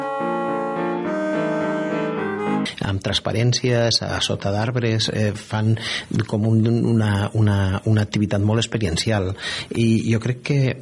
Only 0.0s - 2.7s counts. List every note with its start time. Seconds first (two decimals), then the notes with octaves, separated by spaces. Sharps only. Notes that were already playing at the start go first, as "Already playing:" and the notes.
Already playing: D3 C#4
0.20 F3 A#3 D4
0.48 D3
0.76 F3 A#3 D4
1.05 G2 D#4
1.33 E3 A3 D4
1.61 G2
1.90 E3 A3 D4
2.17 G#2 G4
2.37 G#4
2.46 D#3 G#3 C4 D#4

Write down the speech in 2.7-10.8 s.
amb transparències, a sota d'arbres, eh, fan com un, una, una, una activitat molt experiencial. I jo crec que,